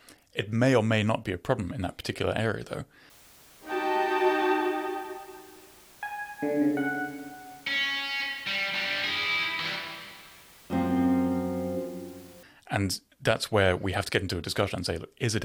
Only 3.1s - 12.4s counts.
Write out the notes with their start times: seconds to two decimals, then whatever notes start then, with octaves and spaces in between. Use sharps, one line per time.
3.65 D#4 F#4 G4 D#5 G5 A5
6.03 G#5
6.42 D3
6.61 C#3
6.77 F#5
7.67 C#4
8.48 G3
8.75 D3 G3
9.04 E4 G#4
9.60 E3 G3
10.70 F#2 F3 C4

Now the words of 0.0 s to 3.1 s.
It may or may not be a problem in that particular area, though.